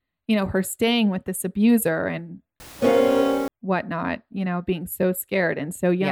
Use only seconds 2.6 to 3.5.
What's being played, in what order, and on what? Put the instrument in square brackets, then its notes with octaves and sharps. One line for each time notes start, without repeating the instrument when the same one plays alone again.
[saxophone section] G3 C#4 [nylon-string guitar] B3 E5 F5 [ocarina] A#4 [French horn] C5